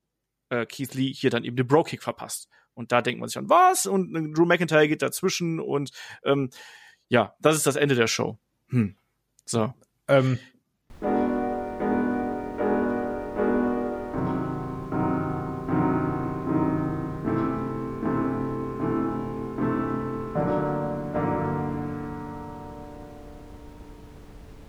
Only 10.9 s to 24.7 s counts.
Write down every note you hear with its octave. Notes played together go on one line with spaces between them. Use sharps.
G#3 B3 D4 F#4 A#4
G#3 B3 D4 F#4 A#4
G#3 B3 D4 F#4 A#4
G#3 B3 D4 F#4 A#4
C3 D#3 F#3
C3 D#3 F#3
C3 D#3 F#3
C3 D#3 F#3
C3 E3 A3
C3 E3 A3
C3 E3 A3
C3 E3 A3
D3 F#3 A#3 D4
D3 F#3 A#3 D4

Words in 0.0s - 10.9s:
äh, Keith Lee hier dann eben den Bro-Kick verpasst. Und da denkt man sich dann, was? Und äh, Drew McIntyre geht dazwischen und ähm, ja, das ist das Ende der Show. Hm. So. Ähm,